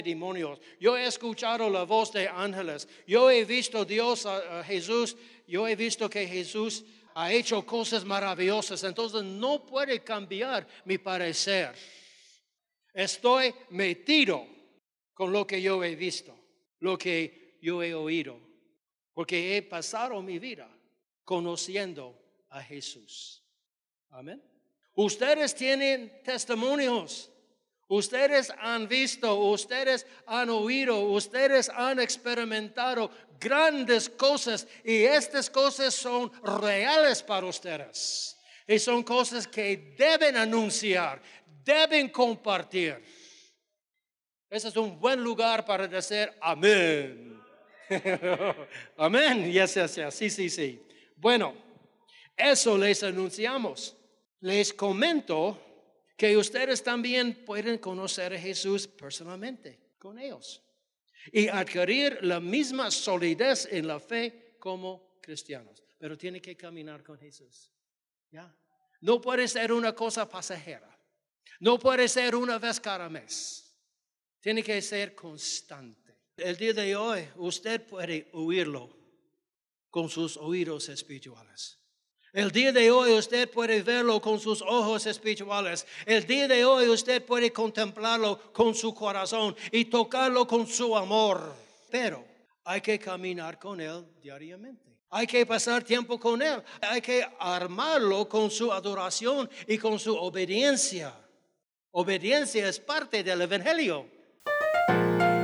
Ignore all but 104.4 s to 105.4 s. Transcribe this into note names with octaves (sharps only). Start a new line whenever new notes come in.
D5
D#5
F5
A#2 F3 G#3 F#5
F5